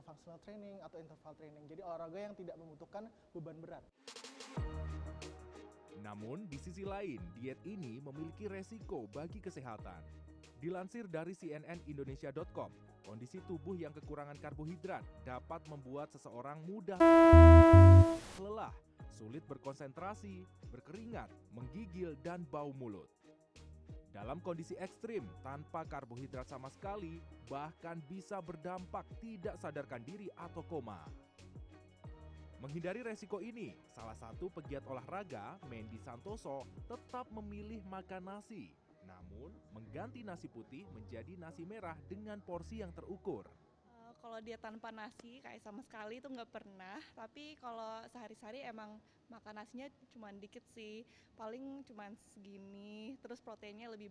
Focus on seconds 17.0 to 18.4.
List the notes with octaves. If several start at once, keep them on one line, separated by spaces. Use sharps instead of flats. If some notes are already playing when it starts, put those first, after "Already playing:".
Already playing: E4
E2
F#2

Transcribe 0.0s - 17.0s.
functional training atau interval training. Jadi olahraga yang tidak membutuhkan beban berat. Namun di sisi lain, diet ini memiliki resiko bagi kesehatan. Dilansir dari cnnindonesia.com, kondisi tubuh yang kekurangan karbohidrat dapat membuat seseorang mudah